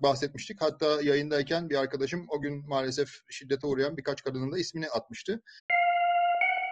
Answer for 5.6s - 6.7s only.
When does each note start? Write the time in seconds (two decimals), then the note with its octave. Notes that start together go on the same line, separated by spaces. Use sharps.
5.70 F5
6.41 F#5